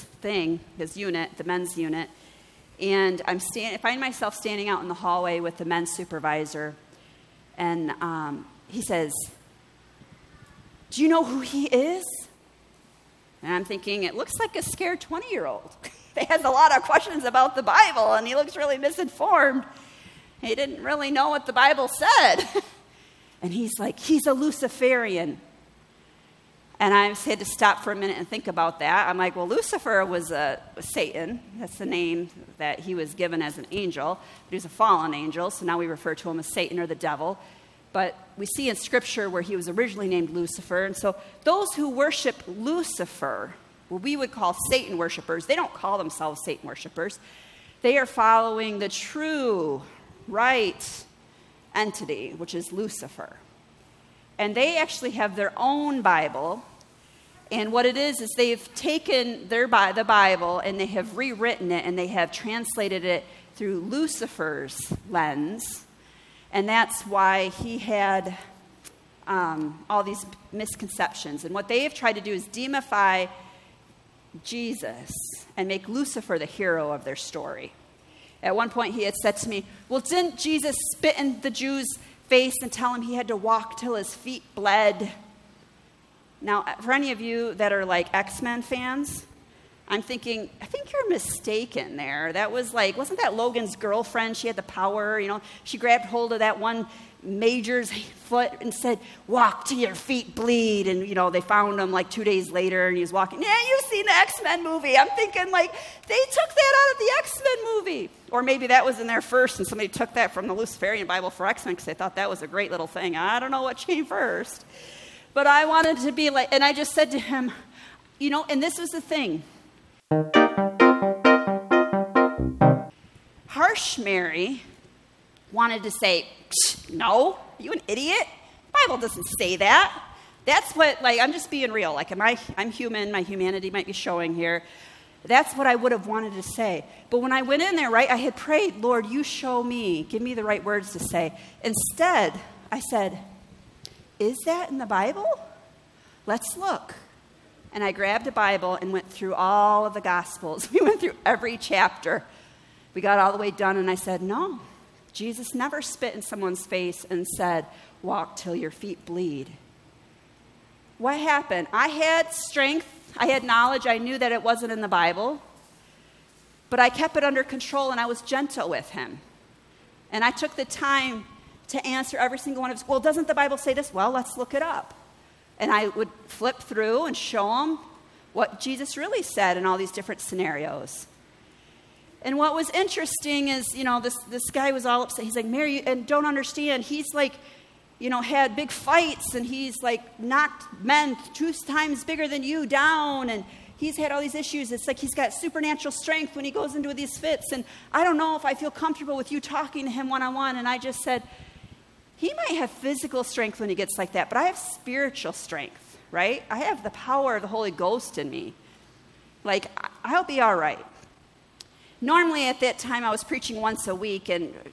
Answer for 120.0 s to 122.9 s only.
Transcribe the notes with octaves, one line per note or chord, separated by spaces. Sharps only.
D#3
A#3 D#4 G4 D5
G3
C4 F4 A#4 D#5
G3
C4 F4 A#4 D#5
G3
C4 F4 A#4 D#5
G3
C4 F4 A#4 D#5
C2
C3 D#3 G3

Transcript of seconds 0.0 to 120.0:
thing, his unit, the men's unit. And I'm stand, I find myself standing out in the hallway with the men's supervisor. And um, he says, Do you know who he is? And I'm thinking, It looks like a scared 20 year old. he has a lot of questions about the Bible, and he looks really misinformed. He didn't really know what the Bible said. and he's like, he's a Luciferian. And I had to stop for a minute and think about that. I'm like, well, Lucifer was, a, was Satan. That's the name that he was given as an angel. But he was a fallen angel, so now we refer to him as Satan or the devil. But we see in Scripture where he was originally named Lucifer. And so those who worship Lucifer, what we would call Satan worshipers, they don't call themselves Satan worshipers. They are following the true right entity, which is Lucifer. And they actually have their own Bible. And what it is, is they've taken their, the Bible and they have rewritten it and they have translated it through Lucifer's lens. And that's why he had um, all these misconceptions. And what they have tried to do is demify Jesus and make Lucifer the hero of their story. At one point, he had said to me, Well, didn't Jesus spit in the Jew's face and tell him he had to walk till his feet bled? Now, for any of you that are like X Men fans, I'm thinking, I think you're mistaken there. That was like, wasn't that Logan's girlfriend? She had the power, you know. She grabbed hold of that one major's foot and said, Walk till your feet bleed. And, you know, they found him like two days later and he was walking. Yeah, you've seen the X Men movie. I'm thinking, like, they took that out of the X Men movie. Or maybe that was in there first and somebody took that from the Luciferian Bible for X Men because they thought that was a great little thing. I don't know what came first. But I wanted to be like, and I just said to him, You know, and this was the thing.